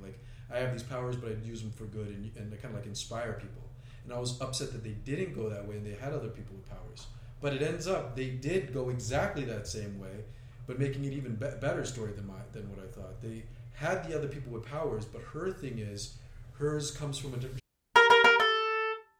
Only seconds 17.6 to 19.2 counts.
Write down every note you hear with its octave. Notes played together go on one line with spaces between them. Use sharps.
A#4
A#4
A#4
A4